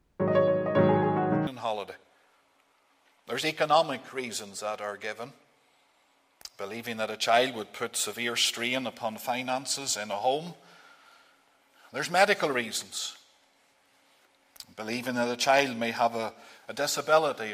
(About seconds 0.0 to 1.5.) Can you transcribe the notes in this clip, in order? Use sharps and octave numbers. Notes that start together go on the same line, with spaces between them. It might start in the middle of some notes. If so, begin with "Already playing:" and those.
G#2 D#3 F#3 C#5
D#5
C#5
C#5
D#5
G#2 D#3 F#3 C#5
G#4
G#4
F#4
D#3 F#3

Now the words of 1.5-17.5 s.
on holiday. There's economic reasons that are given, believing that a child would put severe strain upon finances in a home. There's medical reasons, believing that a child may have a, a disability